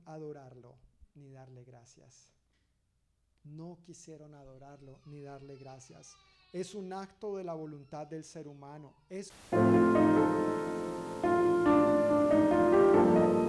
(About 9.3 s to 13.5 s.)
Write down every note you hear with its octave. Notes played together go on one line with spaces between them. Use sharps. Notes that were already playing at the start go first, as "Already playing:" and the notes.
A2 F3 A3 C4 F4
F4
D#4
A4
F4
D4
D4
D#4
F4
G4
G2 F3 A#3 A4
D#5